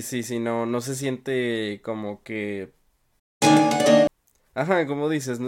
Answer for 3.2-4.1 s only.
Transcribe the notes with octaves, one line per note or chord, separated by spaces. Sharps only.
G#2 D#3 A#3 D4 G#5
G#5
F#5
D5
D#3 A#3 D4 D#5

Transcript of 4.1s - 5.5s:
Ajá, como dices, no